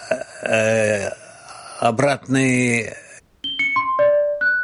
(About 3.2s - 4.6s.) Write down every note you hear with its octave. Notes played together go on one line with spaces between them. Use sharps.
G7
C#7
C6
D5
F#6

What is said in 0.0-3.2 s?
э, обратные